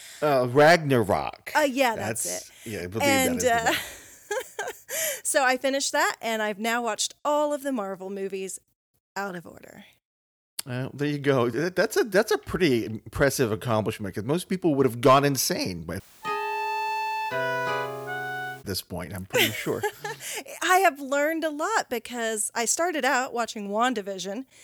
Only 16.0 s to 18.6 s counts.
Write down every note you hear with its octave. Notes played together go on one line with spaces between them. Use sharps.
G#4 D#5 A5
C3 B4
F4 G#4 D5
F#5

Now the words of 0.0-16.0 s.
Uh, Ragnarok. Uh, yeah, that's, it. Yeah, I believe and that is uh, so I finished that, and I've now watched all of the Marvel movies out of order. Well, there you go. That's a that's a pretty impressive accomplishment because most people would have gone insane by